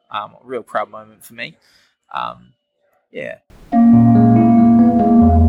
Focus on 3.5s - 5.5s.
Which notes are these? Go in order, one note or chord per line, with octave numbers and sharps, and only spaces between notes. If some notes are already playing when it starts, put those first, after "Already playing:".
A#3 C#4
A#2
G#3
E4
G#3
B3
G#3 A#3
E2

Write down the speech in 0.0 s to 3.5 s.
Um, a real proud moment for me. Um, yeah.